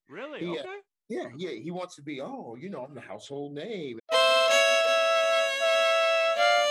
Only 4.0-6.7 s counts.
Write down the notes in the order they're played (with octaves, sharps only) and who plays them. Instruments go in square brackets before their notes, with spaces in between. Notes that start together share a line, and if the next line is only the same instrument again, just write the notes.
[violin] C5 [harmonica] E5
[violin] C#5
C#5
[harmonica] E5
[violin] D5 [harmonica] F5